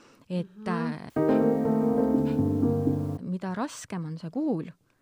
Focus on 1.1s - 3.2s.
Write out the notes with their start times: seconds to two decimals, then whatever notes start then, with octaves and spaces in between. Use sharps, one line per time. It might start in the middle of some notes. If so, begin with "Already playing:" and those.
1.16 D#3 D#4 G4
1.28 A3 C4
1.41 D#3 A#3
1.53 A#3
1.65 D#3 A3
1.81 A#3
1.90 D#2
1.97 A3 C4
2.14 D3
2.38 G2
2.62 D3 A#3
2.87 D3